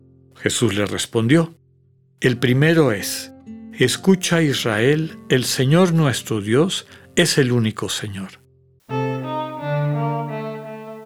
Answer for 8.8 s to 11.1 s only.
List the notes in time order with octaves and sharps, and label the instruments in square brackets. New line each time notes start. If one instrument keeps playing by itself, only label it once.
[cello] C3 [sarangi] A4
[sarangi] D#4
[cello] D3 [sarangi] D4
[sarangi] A#3
A3
A3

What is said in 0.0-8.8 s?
Jesús le respondió, el primero es, escucha Israel, el Señor nuestro Dios es el único Señor.